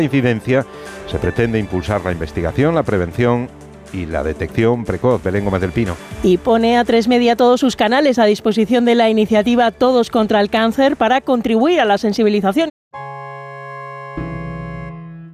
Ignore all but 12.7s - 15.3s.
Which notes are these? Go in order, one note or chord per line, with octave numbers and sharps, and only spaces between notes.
C#3 C#5 G#5 C6
B1 C3 E3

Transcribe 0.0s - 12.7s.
incidencia, se pretende impulsar la investigación, la prevención y la detección precoz. Belén Gómez del Pino. Y pone a tres media todos sus canales a disposición de la iniciativa Todos contra el Cáncer para contribuir a la sensibilización